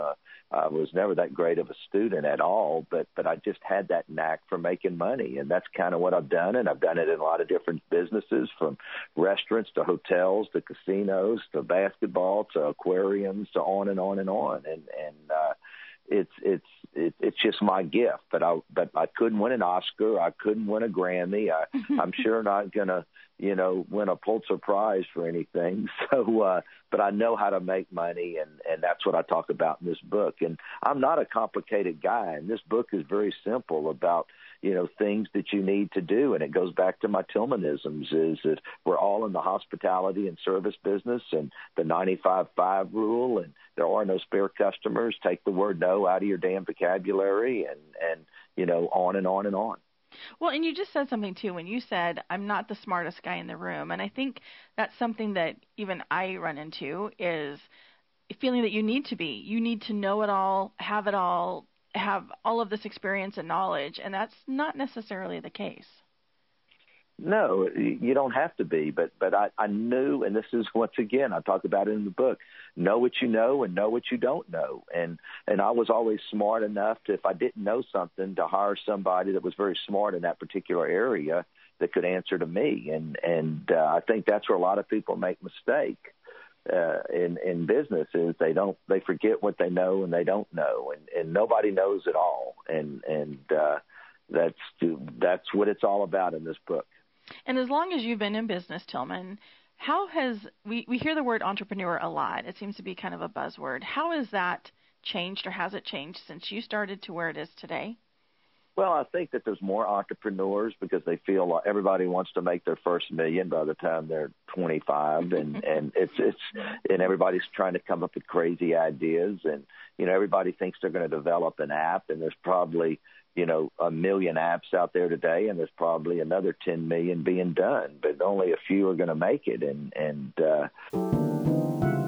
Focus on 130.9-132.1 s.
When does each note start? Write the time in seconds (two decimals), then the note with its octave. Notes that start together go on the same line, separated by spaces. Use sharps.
130.93 F#3 E4 G4 A4
131.13 D3 D#3 A#3 B3 D4
131.45 D3 E3 B3 C4 D#4
131.82 C#3 G3 F4 E5 F#5